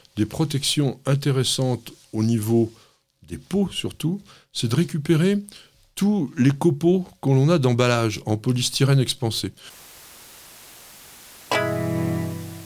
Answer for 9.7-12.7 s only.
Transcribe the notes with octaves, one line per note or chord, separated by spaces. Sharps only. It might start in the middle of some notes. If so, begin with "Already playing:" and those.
G2 B2 E3 G#3 E4 B5